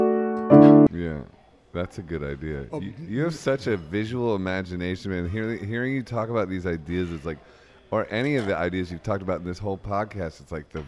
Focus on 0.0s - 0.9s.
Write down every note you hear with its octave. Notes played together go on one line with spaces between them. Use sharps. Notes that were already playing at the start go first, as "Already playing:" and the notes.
Already playing: A3 F#4 D5
D3 A3 E4 D5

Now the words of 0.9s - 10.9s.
Yeah. That's a good idea. Oh, you, you have such a visual imagination, man. Hearing, hearing you talk about these ideas is like, or any of the ideas you've talked about in this whole podcast, it's like the